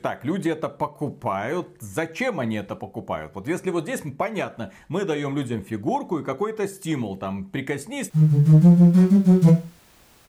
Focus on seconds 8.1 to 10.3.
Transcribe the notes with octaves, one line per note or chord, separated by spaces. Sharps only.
D#3
D3
D#3
F3
F3
F#3
G3
F#3
E3